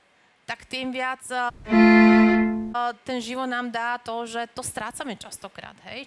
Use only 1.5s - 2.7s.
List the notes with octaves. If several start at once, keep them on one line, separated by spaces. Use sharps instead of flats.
A3 F4